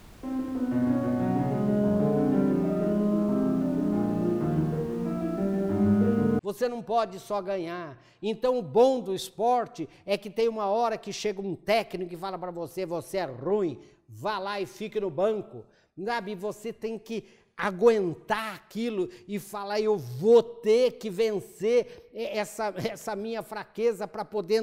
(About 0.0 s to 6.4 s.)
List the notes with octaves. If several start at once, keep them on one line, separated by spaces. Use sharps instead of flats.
C4
C4
B3
B2
C#4
B2
F#3
C#3
G#3
G#3
F#2
D3
C4
G3
F3
D#4
G#3
G#3
E3
C3
F3
D4
G#3
A#2
F3
F3
D#2
D#2
A#3
F3
E4
E4
G3
G3
G#2
G#2
A#3
D3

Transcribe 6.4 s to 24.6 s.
Você não pode só ganhar. Então, o bom do esporte é que tem uma hora que chega um técnico e fala para você: você é ruim, vá lá e fique no banco. Sabe? Você tem que aguentar aquilo e falar: eu vou ter que vencer essa, essa minha fraqueza para poder